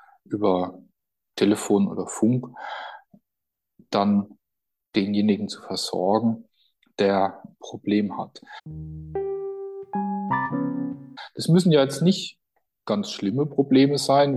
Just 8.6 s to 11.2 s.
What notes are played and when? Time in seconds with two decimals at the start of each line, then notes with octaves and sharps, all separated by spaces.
8.66 D#2 D#3
9.15 G4
9.93 G3 G#5
10.30 C3 A#5 B5 D6 A6
10.51 C#3 F3 B3 C#4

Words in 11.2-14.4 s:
Das müssen ja jetzt nicht ganz schlimme Probleme sein.